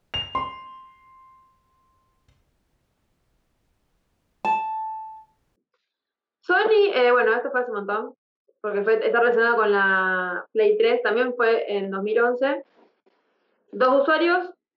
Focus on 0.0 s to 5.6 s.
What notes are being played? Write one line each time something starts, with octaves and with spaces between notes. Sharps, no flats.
F7
C6
A5